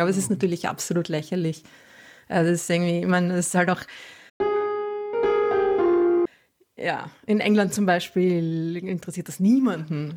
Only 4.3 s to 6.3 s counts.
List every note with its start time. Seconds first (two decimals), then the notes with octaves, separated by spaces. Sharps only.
4.40 G#4
5.13 A#4
5.23 G#4
5.51 G4
5.78 F4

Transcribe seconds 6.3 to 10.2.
ja, in England zum Beispiel interessiert das niemanden.